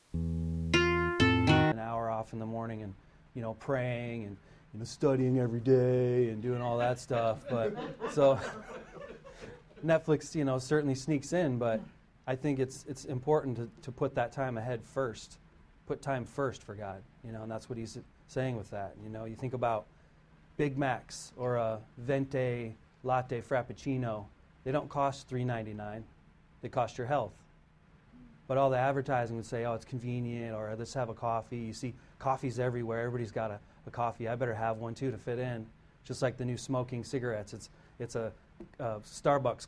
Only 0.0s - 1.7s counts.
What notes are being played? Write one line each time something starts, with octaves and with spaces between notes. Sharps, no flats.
E2
F4
F2 A2 C4 A4
D#3 F#4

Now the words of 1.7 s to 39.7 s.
an hour off in the morning and, you know, praying and you know, studying every day and doing all that stuff. But so Netflix, you know, certainly sneaks in, but I think it's it's important to, to put that time ahead first. Put time first for God, you know, and that's what he's saying with that. You know, you think about Big Macs or a venti latte frappuccino. They don't cost three ninety nine. They cost your health. But all the advertising would say, oh, it's convenient, or let's have a coffee. You see coffees everywhere. Everybody's got a, a coffee. I better have one too to fit in. Just like the new smoking cigarettes. It's, it's a, a Starbucks